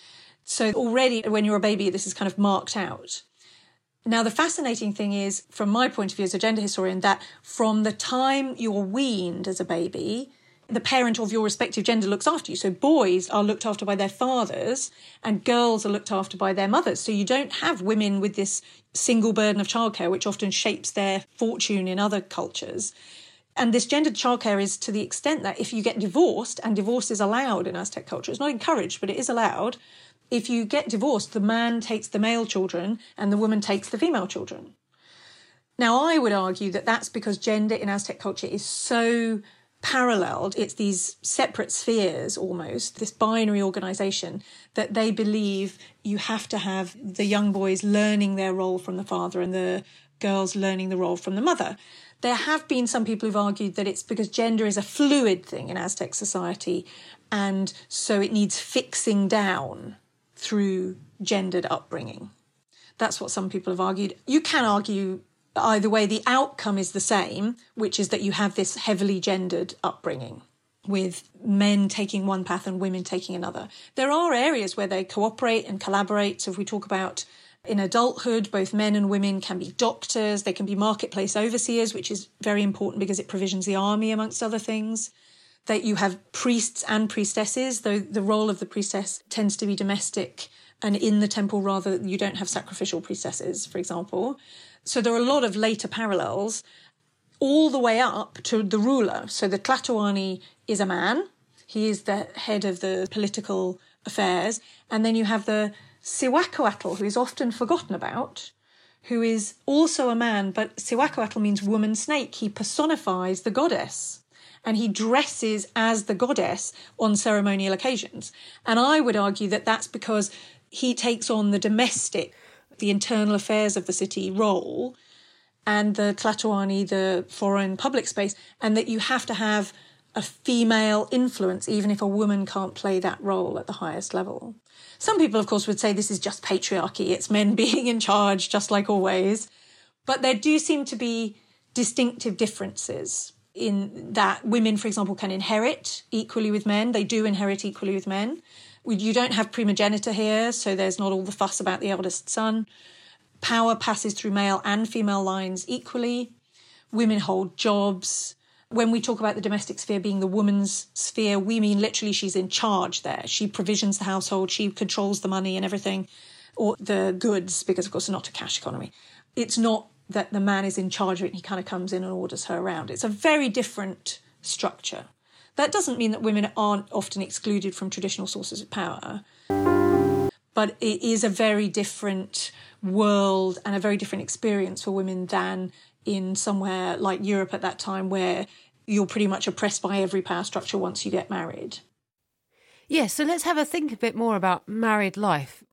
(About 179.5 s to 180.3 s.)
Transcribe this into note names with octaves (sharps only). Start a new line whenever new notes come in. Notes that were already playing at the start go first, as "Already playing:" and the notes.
Already playing: G2 G4
G3 F4
C#3 G4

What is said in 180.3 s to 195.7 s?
but it is a very different world and a very different experience for women than in somewhere like Europe at that time where you're pretty much oppressed by every power structure once you get married. Yes, so let's have a think a bit more about married life.